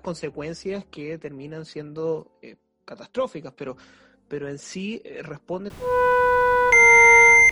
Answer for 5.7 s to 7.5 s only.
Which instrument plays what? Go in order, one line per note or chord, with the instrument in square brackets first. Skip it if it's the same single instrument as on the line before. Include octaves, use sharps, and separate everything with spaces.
[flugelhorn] B4
[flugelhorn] A#4 [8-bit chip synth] C7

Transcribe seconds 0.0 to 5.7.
consecuencias que terminan siendo eh, catastróficas, pero, pero en sí eh, responde